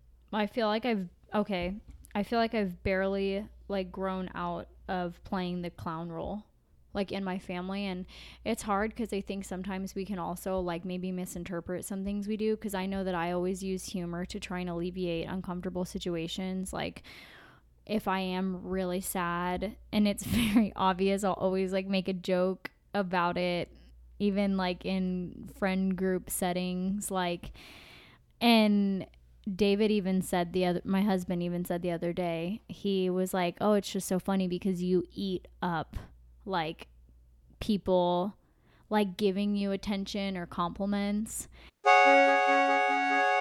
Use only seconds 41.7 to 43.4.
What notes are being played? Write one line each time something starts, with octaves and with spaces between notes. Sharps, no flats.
G#4 C#5 F#5
C#4
G#4
C#4
G#4
C#4
G#4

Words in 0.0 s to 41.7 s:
I feel like I've okay. I feel like I've barely like grown out of playing the clown role like in my family and it's hard because i think sometimes we can also like maybe misinterpret some things we do because i know that i always use humor to try and alleviate uncomfortable situations like if i am really sad and it's very obvious i'll always like make a joke about it even like in friend group settings like and David even said the other my husband even said the other day, he was like, "Oh, it's just so funny because you eat up like people like giving you attention or compliments."